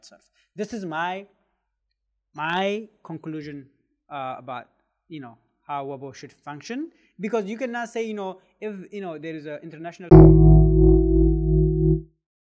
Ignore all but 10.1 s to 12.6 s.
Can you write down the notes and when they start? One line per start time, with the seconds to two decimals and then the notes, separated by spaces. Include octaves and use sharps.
10.11 A1 D#3 E4 F#4